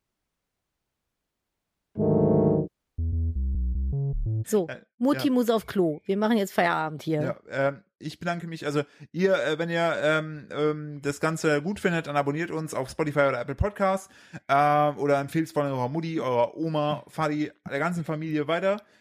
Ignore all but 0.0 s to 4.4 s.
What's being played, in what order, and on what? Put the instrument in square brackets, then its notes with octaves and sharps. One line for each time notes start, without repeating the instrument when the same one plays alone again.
[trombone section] D2 G#2 D#3 F#3 A3
[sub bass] E2
E2
C2
B1
C2
C#3
D1
A2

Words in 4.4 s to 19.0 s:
So, Äh, Mutti ja. muss auf Klo. Wir machen jetzt Feierabend hier. Ja, ähm, ich bedanke mich. Also ihr, äh, wenn ihr ähm, ähm, das Ganze gut findet, dann abonniert uns auf Spotify oder Apple Podcasts ähm, oder empfehlt es von eurer Mutti, eurer Oma, Vati, der ganzen Familie weiter.